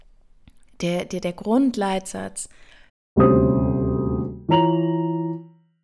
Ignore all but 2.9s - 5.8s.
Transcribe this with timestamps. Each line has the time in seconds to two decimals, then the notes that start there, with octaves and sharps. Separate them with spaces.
3.16 D#1 D2 C3 C#4 C5 D#6
4.49 E3 F4 C#5 A#5 F7 F#7